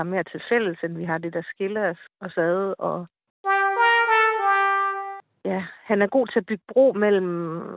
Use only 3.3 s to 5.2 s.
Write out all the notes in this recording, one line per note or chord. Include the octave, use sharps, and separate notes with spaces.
G4
A#4
A4
G4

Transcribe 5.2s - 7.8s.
ja, han er god til at bygge bro mellem